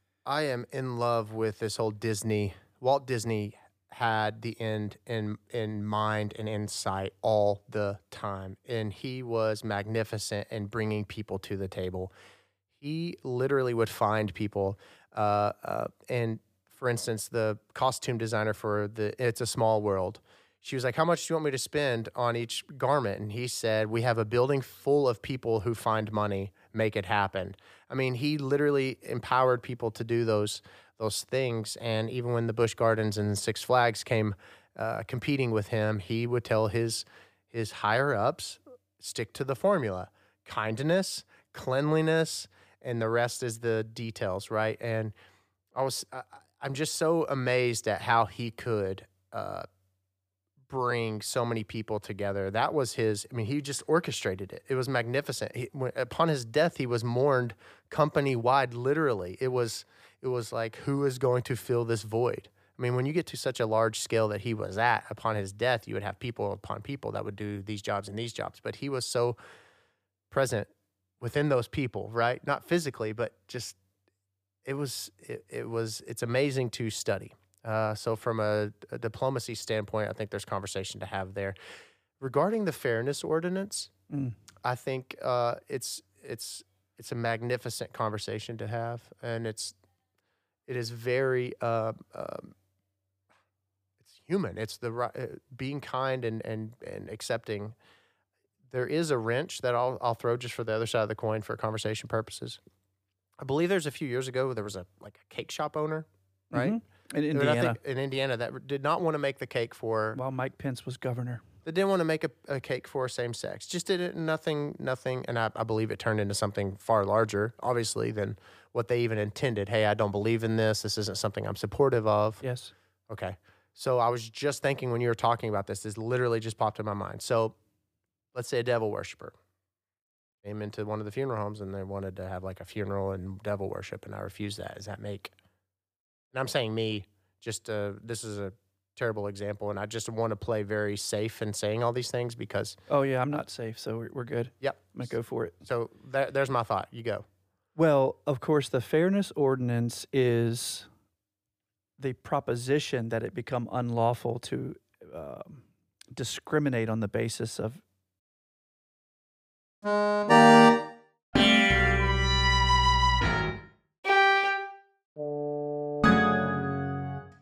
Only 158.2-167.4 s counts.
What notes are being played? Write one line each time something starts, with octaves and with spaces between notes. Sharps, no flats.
G#3
D#3 A#3 G4 D5 A#5
G3 A3 B3 C4 F5
B1
B5
G#1 F#2 A2 A#4
G4
D3
F#2 C#3 F#3 A3 F#5 D#6 G#6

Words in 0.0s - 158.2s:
I am in love with this whole Disney. Walt Disney had the end in in mind and in sight all the time, and he was magnificent in bringing people to the table. He literally would find people, uh, uh, and for instance, the costume designer for the It's a Small World. She was like, How much do you want me to spend on each garment? And he said, We have a building full of people who find money, make it happen. I mean, he literally empowered people to do those those things. And even when the Busch Gardens and Six Flags came uh, competing with him, he would tell his his higher ups, stick to the formula. Kindness, cleanliness, and the rest is the details, right? And I was I, I'm just so amazed at how he could uh, bring so many people together. That was his. I mean, he just orchestrated it. It was magnificent. He, upon his death, he was mourned company wide. Literally, it was it was like who is going to fill this void. I mean, when you get to such a large scale that he was at upon his death, you would have people upon people that would do these jobs and these jobs. But he was so present within those people, right? Not physically, but just it was it, it was it's amazing to study. Uh, so from a, a diplomacy standpoint, I think there's conversation to have there. Regarding the fairness ordinance, I think uh, it's it's it's a magnificent conversation to have, and it's it is very uh, um, it's human. It's the uh, being kind and and and accepting. There is a wrench that I'll I'll throw just for the other side of the coin for conversation purposes. I believe there's a few years ago there was a like a cake shop owner, right? Mm-hmm. In And I Indiana, think in Indiana that did not want to make the cake for while Mike Pence was governor. they didn't want to make a, a cake for same sex. Just did it nothing nothing and I, I believe it turned into something far larger, obviously, than what they even intended. Hey, I don't believe in this. This isn't something I'm supportive of. Yes. Okay. So I was just thinking when you were talking about this, this literally just popped in my mind. So let's say a devil worshiper came into one of the funeral homes and they wanted to have like a funeral and devil worship, and I refused that. Does that make? And I'm saying me. Just uh, this is a terrible example, and I just want to play very safe in saying all these things because Oh yeah, I'm not safe, so we're, we're good. yep. I'm gonna go for it. So there, there's my thought. You go. Well, of course, the fairness ordinance is the proposition that it become unlawful to um, discriminate on the basis of